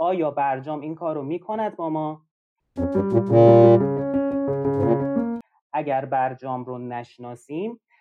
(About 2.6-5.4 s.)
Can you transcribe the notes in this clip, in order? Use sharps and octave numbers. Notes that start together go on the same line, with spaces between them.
F2 C#4
G2 G3
A#2 G3
A#2 C#3
G3
G3
C#3
C#4
C#4
C#4
C#3
C#3
G#2
A#2 C#3
C#4
A#3